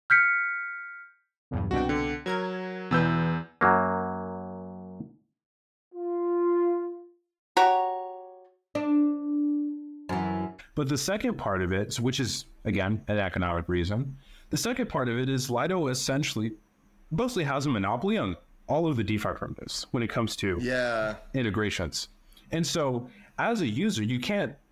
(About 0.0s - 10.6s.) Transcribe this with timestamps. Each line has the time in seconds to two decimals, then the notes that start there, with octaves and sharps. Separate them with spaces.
0.10 F6 G6 B6 C#7
1.51 B1 E2 G2
1.71 C2 B2 D4 F#4 G5
1.89 D3
2.26 F#3 A#4 G#6
2.91 E2 B2 E3 B4 E6 G6
3.61 F#2 F#3 A#3
5.94 F4
7.57 F#4 G4 C#5 A#5
8.75 D4
10.09 F#2 E3